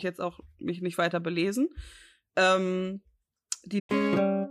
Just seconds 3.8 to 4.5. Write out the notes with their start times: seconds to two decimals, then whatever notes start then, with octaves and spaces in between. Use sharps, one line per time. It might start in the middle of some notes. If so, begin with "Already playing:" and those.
3.91 G#3 C#4
4.13 F3
4.17 G3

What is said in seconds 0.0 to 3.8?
ich jetzt auch mich nicht weiter belesen. Ähm, die